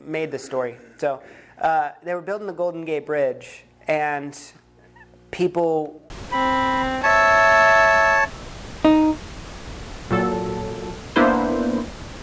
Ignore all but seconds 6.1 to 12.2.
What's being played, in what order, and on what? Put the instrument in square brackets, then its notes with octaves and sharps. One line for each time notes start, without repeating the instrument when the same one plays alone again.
[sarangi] C4 [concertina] B5
[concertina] C#5 A5 [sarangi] E5
[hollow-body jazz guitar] D#4
[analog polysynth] A#2 F#3 A4
A#3 B3 D4 E4 B4 C5